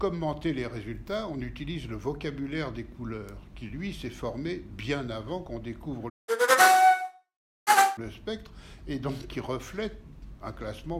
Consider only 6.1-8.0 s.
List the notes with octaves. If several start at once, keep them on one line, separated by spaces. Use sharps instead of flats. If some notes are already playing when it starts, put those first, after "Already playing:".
A#4
B4
C5
F#5
G#5
G5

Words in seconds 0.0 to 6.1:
commenter les résultats, on utilise le vocabulaire des couleurs, qui lui s'est formé bien avant qu'on découvre